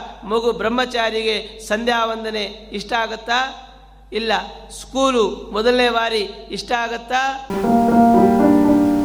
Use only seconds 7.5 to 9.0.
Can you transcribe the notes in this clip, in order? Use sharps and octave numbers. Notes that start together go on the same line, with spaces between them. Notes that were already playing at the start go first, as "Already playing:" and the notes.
Already playing: G3
A#3
A#3
G3
D4
D4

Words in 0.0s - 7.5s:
ಮಗು ಬ್ರಹ್ಮಚಾರಿಗೆ ಸಂಧ್ಯಾ ವಂದನೆ ಇಷ್ಟ ಆಗತ್ತಾ? ಇಲ್ಲ. ಸ್ಕೂಲು ಮೊದಲನೇ ಬಾರಿ ಇಷ್ಟ ಆಗತ್ತಾ?